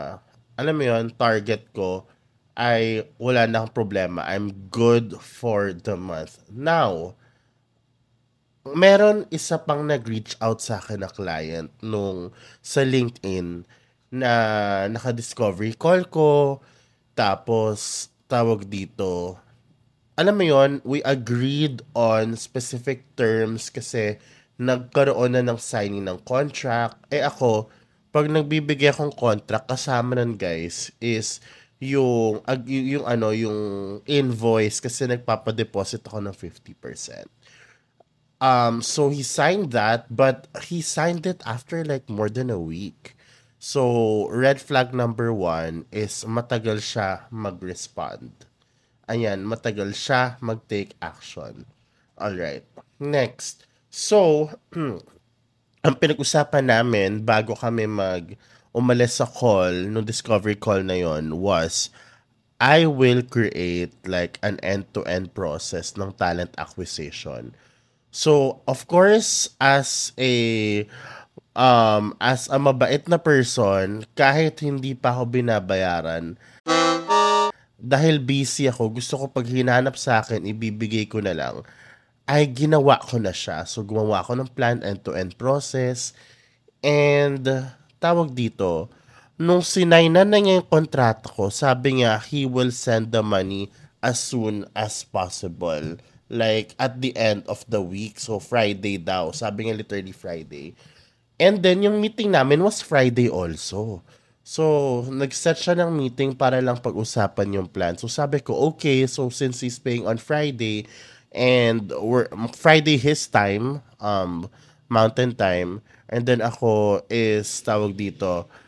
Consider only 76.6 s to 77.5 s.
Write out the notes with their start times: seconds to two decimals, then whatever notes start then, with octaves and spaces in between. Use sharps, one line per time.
76.68 E3 C4
77.09 G#3 D5 A#5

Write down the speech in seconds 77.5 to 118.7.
dahil busy ako, gusto ko pag hinanap sa akin, ibibigay ko na lang ay ginawa ko na siya. So, gumawa ako ng plan end-to-end process. And, tawag dito, nung sinainan na niya yung kontrata ko, sabi niya, he will send the money as soon as possible. Like, at the end of the week. So, Friday daw. Sabi niya literally Friday. And then, yung meeting namin was Friday also. So, nag-set siya ng meeting para lang pag-usapan yung plan. So, sabi ko, okay, so since he's paying on Friday, and we're Friday his time, um, mountain time, and then ako is tawag dito,